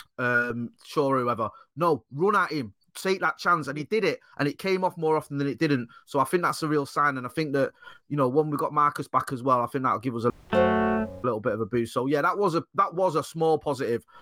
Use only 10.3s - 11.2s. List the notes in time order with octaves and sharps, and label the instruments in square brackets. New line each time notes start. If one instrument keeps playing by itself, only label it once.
[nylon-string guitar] F#2 C5 C#5 [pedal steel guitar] A3 [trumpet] F#4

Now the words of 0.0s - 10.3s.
um, Shaw or whoever. No, run at him. Take that chance, and he did it, and it came off more often than it didn't. So I think that's a real sign, and I think that you know when we got Marcus back as well, I think that'll give us a